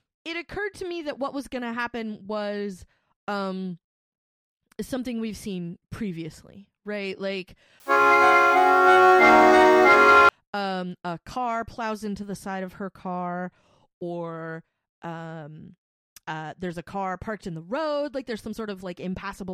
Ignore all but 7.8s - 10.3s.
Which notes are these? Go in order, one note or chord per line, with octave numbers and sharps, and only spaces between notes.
C#4 F4 G#4 C#5
F5
F#5
F5
C#4 F#4 F#5
F#5
A#3 D#4 F#4 F5
F#5
C#4 F4 G#4 F5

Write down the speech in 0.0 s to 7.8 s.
it occurred to me that what was going to happen was um something we've seen previously, right? Like